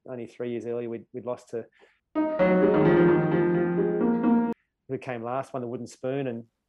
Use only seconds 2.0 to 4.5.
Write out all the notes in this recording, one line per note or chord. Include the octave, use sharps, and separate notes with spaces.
D#4
F#3
G#3
D#3
F3
F3
D#3
F3
F3
G#3
A#3
A#3